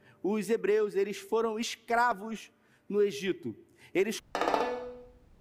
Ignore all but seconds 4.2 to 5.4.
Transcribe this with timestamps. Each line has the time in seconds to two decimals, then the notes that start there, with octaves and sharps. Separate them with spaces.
4.35 G3
4.41 E3
4.48 G3
4.54 A3
4.60 B3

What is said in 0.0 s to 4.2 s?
os hebreus eles foram escravos no Egito. Eles